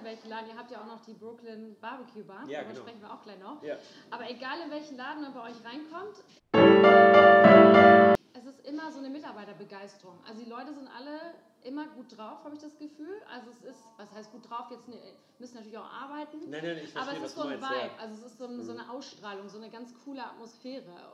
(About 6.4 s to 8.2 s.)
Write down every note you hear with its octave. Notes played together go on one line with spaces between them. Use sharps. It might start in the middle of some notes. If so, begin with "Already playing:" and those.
A2 G3 A4 C#5
D5 F5
D5 F5
A2 G3 C#5 E5
D5 F5